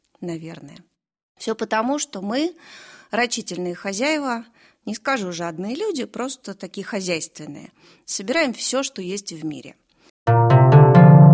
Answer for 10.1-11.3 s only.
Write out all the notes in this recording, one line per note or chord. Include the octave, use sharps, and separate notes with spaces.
A#2
C3
D3
F3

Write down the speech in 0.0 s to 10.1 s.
наверное. Все потому, что мы, рачительные хозяева, не скажу жадные люди, просто такие хозяйственные, собираем все, что есть в мире.